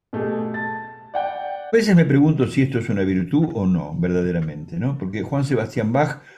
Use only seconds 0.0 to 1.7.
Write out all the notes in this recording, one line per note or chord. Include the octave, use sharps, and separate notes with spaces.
B2 A3 G4 G#4
A5 A6
D5 F#5 G5